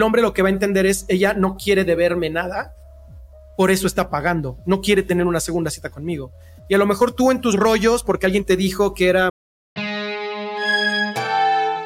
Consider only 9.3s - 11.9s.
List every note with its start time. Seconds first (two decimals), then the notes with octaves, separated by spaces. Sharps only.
9.78 G#3
10.62 G#6
11.16 E3 A4 G5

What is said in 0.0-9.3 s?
hombre lo que va a entender es, ella no quiere deberme nada, por eso está pagando, no quiere tener una segunda cita conmigo. Y a lo mejor tú en tus rollos, porque alguien te dijo que era